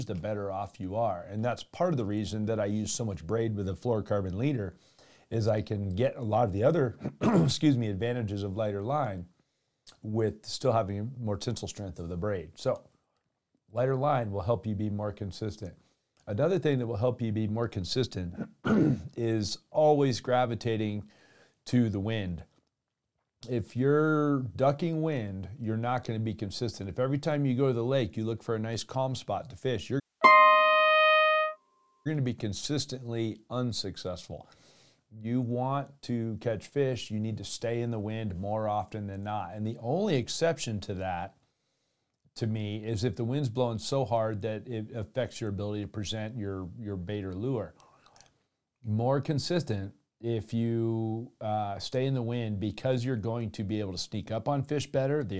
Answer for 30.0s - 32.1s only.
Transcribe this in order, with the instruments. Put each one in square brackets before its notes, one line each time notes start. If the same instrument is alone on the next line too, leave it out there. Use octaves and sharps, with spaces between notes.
[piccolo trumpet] D#5 [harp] C6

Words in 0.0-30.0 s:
the better off you are. And that's part of the reason that I use so much braid with a fluorocarbon leader is I can get a lot of the other, excuse me, advantages of lighter line with still having more tensile strength of the braid. So lighter line will help you be more consistent. Another thing that will help you be more consistent is always gravitating to the wind if you're ducking wind, you're not going to be consistent. If every time you go to the lake, you look for a nice calm spot to fish, you're